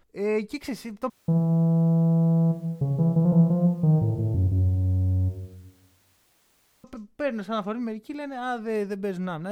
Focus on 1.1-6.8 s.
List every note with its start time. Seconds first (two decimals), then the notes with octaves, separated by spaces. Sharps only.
1.28 E3
2.81 C#3
2.98 E3
3.16 E3
3.25 F3
3.32 E3
3.50 F3
3.83 D#3
4.01 A2
4.18 A2
4.34 F#2
4.51 F#2